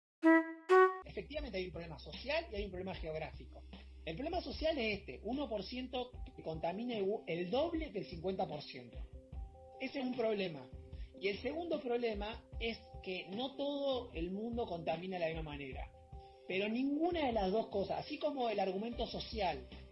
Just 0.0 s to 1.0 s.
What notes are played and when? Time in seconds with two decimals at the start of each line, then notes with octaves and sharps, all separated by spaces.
0.23 E4
0.69 F#4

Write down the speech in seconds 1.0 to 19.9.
Efectivamente hay un problema social y hay un problema geográfico. El problema social es este, 1% que contamina el doble del 50%. Ese es un problema. Y el segundo problema es que no todo el mundo contamina de la misma manera. Pero ninguna de las dos cosas, así como el argumento social,